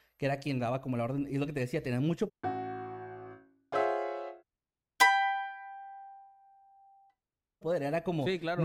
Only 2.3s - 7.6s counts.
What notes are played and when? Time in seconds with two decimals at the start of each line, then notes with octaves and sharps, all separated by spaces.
2.44 A1 F#4
3.72 F4 G#4 C5 C#5 E5 F#5
5.00 G5 B5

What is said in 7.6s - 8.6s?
poder, era como, Sí, claro.